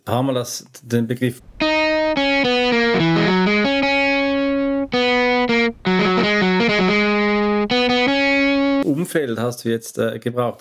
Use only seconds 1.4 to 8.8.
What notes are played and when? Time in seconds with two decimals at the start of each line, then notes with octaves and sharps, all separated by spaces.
1.61 D#4
2.17 C#4
2.45 B3
2.72 A#3
2.94 F#3
3.00 E3
3.16 G#3
3.27 F#3
3.46 G#3
3.65 C#4
3.83 C#4
4.94 B3
5.49 A#3
5.87 F#3
5.99 G#3
6.05 F#3
6.17 A#3
6.23 G#3
6.42 F#3
6.60 A#3
6.69 G#3
6.79 F#3
6.88 G#3
7.71 B3
7.89 B3
8.08 C#4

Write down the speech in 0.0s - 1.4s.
paar Mal das, den Begriff